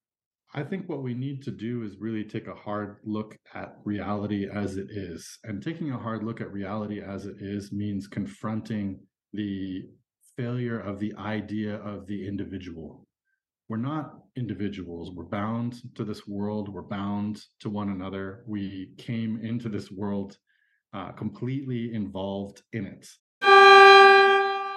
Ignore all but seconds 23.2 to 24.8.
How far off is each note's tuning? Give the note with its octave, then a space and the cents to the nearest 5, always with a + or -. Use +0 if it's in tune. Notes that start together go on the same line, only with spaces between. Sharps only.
G4 +0 G5 +45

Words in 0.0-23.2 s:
I think what we need to do is really take a hard look at reality as it is. And taking a hard look at reality as it is means confronting the failure of the idea of the individual. We're not individuals. We're bound to this world. We're bound to one another. We came into this world uh, completely involved in it.